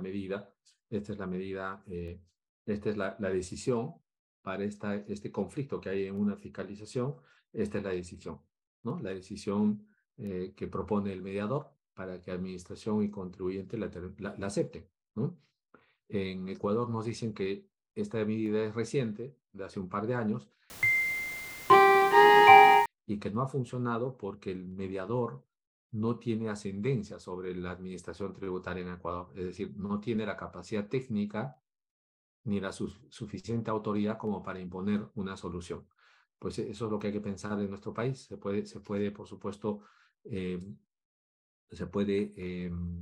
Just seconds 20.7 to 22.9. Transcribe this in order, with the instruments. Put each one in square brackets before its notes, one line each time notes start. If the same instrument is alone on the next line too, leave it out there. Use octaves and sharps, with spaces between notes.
[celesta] C7
[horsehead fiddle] G4 [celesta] C6
[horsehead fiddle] G#4 A#5
[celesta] G5 C6 D7